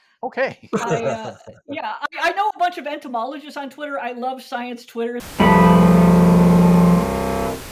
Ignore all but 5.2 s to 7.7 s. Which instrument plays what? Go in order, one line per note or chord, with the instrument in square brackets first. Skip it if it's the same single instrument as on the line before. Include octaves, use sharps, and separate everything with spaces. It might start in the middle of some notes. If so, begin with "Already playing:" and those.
[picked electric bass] C2 G2 G3 [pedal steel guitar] F3 A3 B5